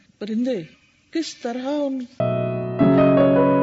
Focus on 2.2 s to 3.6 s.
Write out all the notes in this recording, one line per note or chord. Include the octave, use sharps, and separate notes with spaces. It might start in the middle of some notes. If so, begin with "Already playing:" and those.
Already playing: B2 F#3 D#5 E5
C#3 F#3 E5
D#5
C#5
B4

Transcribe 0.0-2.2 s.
پرندے، کس طرح ان